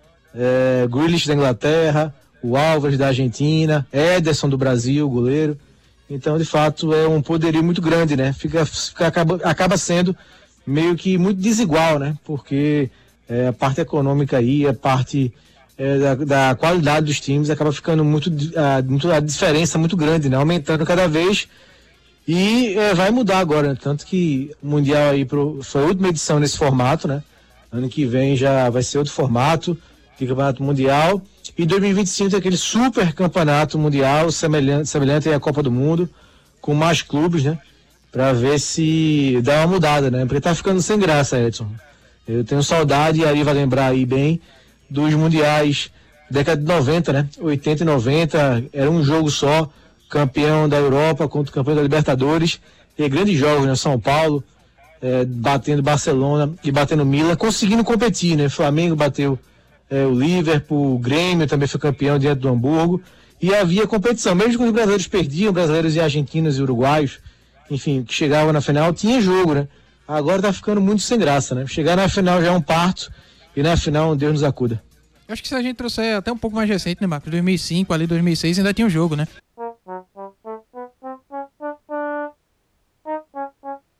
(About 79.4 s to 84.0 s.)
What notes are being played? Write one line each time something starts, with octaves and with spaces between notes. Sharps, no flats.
A#3
F#3
G3
A3
B3
C4
C#4
D4
D4
D#4
C#4
C#4